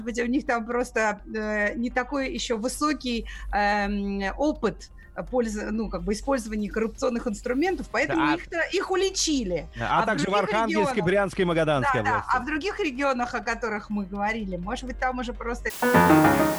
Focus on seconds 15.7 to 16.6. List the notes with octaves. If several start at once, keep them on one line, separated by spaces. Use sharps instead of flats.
B3
F2
D#3
C#2
D#4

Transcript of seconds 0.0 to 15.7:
быть, у них там просто э, не такой еще высокий э, опыт польза, ну, как бы использования коррупционных инструментов, поэтому да. их, их уличили. А, а также в Архангельской, регионах, Брянской, Магаданской да, области. Да, а в других регионах, о которых мы говорили, может быть, там уже просто